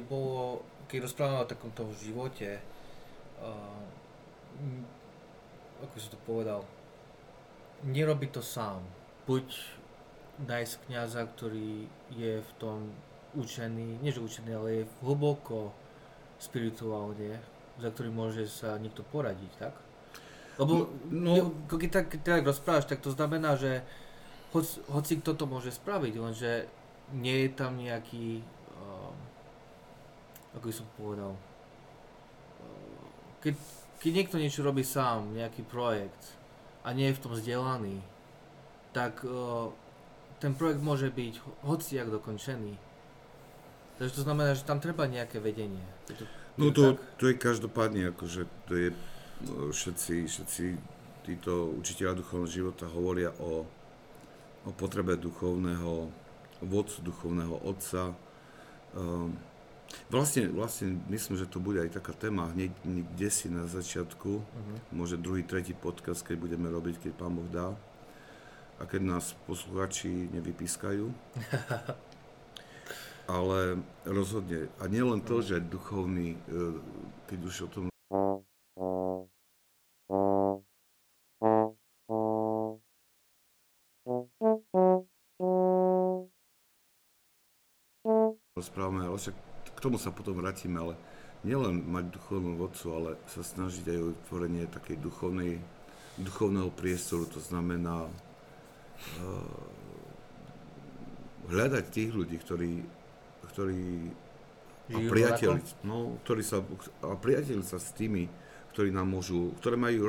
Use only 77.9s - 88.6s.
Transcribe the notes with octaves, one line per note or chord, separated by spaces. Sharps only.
G2
F#2
G2
A2
A2
B2
A3
F#3
F#3
A3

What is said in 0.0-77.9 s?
bolo, keď rozprávame o takomto živote, uh, ako som to povedal, nerobiť to sám. Buď nájsť kniaza, ktorý je v tom učený, nie že učený, ale je hlboko spirituálne, za ktorý môže sa niekto poradiť, tak? Lebo no, no, keď tak, keď tak rozprávaš, tak to znamená, že hoc, hoci kto to môže spraviť, lenže nie je tam nejaký, uh, ako by som povedal, uh, keď, keď niekto niečo robí sám, nejaký projekt a nie je v tom vzdelaný, tak uh, ten projekt môže byť hociak dokončený. Takže to znamená, že tam treba nejaké vedenie. Je to, no to, to je každopádne, akože to je, no, všetci, všetci títo učiteľa duchovného života hovoria o o potrebe duchovného vodcu, duchovného otca. Um, vlastne, vlastne myslím, že to bude aj taká téma hneď kde si na začiatku, uh-huh. môže druhý, tretí podcast, keď budeme robiť, keď Pán Boh dá. A keď nás posluchači nevypískajú. ale rozhodne. A nielen to, že duchovný, e, keď už o tom